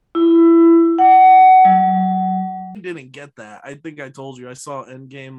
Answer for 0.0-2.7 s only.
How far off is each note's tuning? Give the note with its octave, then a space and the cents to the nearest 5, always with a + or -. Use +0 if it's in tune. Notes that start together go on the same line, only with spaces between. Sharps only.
E4 +20
F#5 +20
F#3 +20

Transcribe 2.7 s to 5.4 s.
didn't get that. I think I told you I saw Endgame